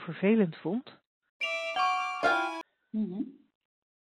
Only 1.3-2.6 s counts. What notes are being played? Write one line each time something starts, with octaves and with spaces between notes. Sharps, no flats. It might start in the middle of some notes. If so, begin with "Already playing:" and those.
E5 D6 D7 F7
F#5 C#6 D6 F6
E4 F4 F5 G5 G#5